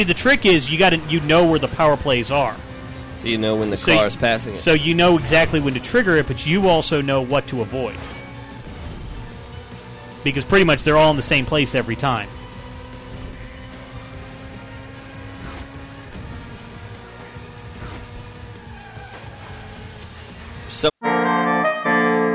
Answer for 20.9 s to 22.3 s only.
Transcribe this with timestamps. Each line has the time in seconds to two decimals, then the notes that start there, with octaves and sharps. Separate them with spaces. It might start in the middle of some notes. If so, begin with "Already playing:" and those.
21.03 D2 D3 F3 A#3 A#4
21.24 C5
21.44 D5
21.64 D#5
21.85 D2 D3 F3 A#3 D5